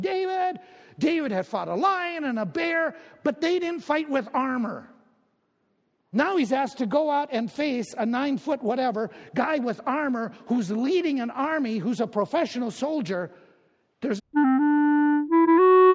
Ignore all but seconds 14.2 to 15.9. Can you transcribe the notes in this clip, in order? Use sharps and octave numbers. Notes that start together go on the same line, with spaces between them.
D4
C4
D4
E4
E4
F#4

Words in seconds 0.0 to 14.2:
David. David had fought a lion and a bear, but they didn't fight with armor. Now he's asked to go out and face a nine foot whatever guy with armor who's leading an army, who's a professional soldier. There's